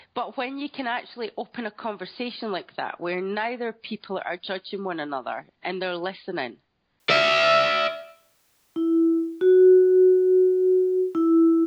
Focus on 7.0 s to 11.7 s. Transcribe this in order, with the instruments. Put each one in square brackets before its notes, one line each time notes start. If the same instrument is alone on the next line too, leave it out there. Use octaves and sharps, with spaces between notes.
[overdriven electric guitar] D5 E5
[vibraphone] E4
F#4
E4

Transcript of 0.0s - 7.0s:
But when you can actually open a conversation like that, where neither people are judging one another and they're listening,